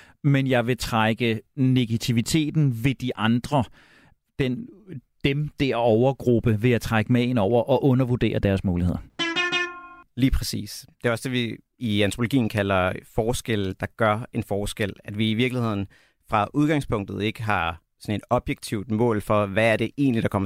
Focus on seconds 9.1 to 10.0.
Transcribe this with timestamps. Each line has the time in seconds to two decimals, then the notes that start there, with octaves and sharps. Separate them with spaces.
9.19 E4
9.36 F4
9.52 F4